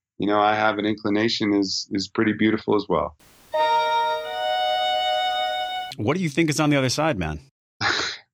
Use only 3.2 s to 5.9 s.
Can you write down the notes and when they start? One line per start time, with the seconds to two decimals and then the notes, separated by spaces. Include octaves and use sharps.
3.54 A#4 D#5 A#5
4.29 F#5